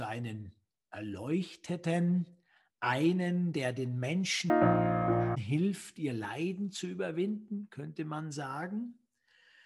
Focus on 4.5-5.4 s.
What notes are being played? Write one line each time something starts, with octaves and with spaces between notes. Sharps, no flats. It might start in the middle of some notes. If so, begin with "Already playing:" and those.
Already playing: A#3 D#4 F4
A#1
A#2